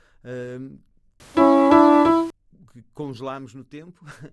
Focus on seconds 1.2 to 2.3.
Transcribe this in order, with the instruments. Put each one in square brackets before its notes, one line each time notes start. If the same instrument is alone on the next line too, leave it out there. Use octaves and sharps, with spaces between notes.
[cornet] C#4 [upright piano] E4
[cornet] D4 [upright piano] E4
[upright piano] E4